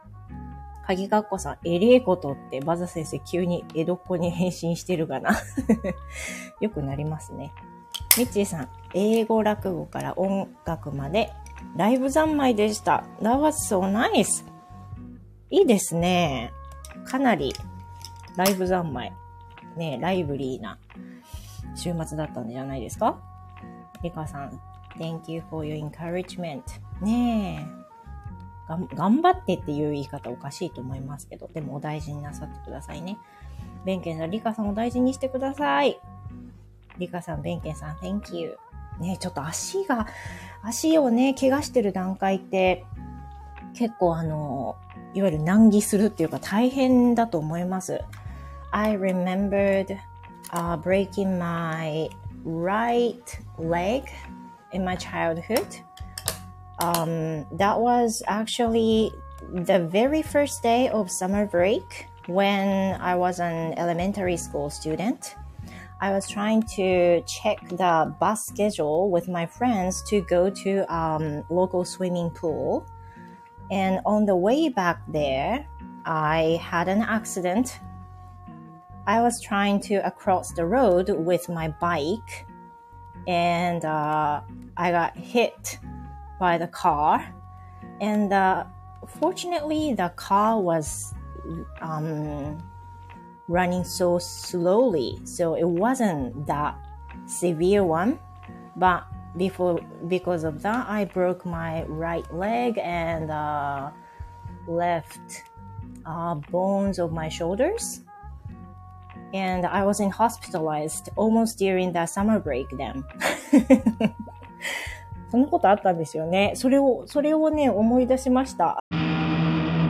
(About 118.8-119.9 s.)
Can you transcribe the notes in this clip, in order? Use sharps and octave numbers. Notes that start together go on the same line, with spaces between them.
E2 D#3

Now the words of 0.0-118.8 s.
鍵かっこさん、えれえことってバザ先生急に江戸っ子に変身してるかなよくなりますね。ミッチーさん、英語落語から音楽までライブ三昧でした。That was so nice. いいですね。かなりライブ三昧。ね、ライブリーな週末だったんじゃないですか？リカさん、Thank you for your encouragement. ねえ。が頑張ってっていう言い方おかしいと思いますけど、でもお大事になさってくださいね。ベンケンさん、リカさんお大事にしてください。リカさん、ベンケンさん、Thank you. ねちょっと足が、足をね、怪我してる段階って、結構あの、いわゆる難儀するっていうか大変だと思います。I remembered uh, breaking my right leg in my childhood. Um, that was actually the very first day of summer break when I was an elementary school student. I was trying to check the bus schedule with my friends to go to um, local swimming pool. And on the way back there, I had an accident I was trying to across the road with my bike and uh, I got hit by the car. And uh, fortunately, the car was um, running so slowly, so it wasn't that severe one. But before, because of that, I broke my right leg and uh, left uh, bones of my shoulders and I was in hospitalized almost during the summer break then. そんなことあったんですよね。それを、それをね、思い出しました。